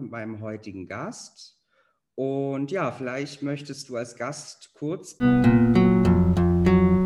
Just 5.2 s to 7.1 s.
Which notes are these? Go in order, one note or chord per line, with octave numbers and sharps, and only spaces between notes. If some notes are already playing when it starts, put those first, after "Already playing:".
Already playing: C2 B3
A#2
F#3
F2
F2
F#3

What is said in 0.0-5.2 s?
mit meinem heutigen Gast. Und ja, vielleicht möchtest du als Gast kurz